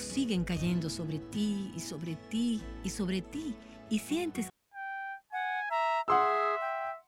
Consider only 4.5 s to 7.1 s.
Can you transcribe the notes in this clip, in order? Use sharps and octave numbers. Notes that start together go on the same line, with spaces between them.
G5
F#5 G#5
E5 A#5
G#4 E5 F#5 C6 E6
G5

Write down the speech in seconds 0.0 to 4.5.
siguen cayendo sobre ti y sobre ti y sobre ti y sientes